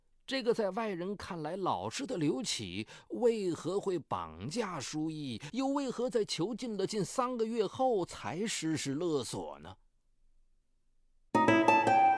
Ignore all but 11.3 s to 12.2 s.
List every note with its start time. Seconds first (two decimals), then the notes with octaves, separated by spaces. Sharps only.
11.35 D#4
11.48 E4
11.68 A5
11.87 G5